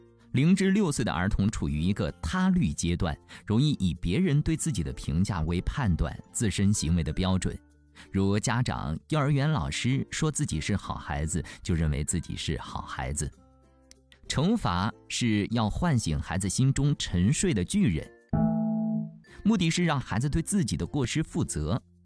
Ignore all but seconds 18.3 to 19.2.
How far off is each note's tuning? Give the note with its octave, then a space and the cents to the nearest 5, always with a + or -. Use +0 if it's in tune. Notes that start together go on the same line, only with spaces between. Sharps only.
E3 -25 A3 -5